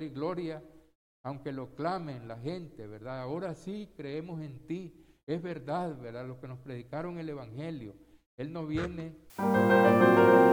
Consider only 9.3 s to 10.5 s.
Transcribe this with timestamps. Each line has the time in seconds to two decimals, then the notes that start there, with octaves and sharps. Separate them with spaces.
9.38 G3 A#3
9.54 A#2 C5
9.69 G3 A#3 C5
9.85 A#2 D5
10.00 F#3 C4 C5
10.16 A#2 A#4
10.27 C5
10.32 F#3 C4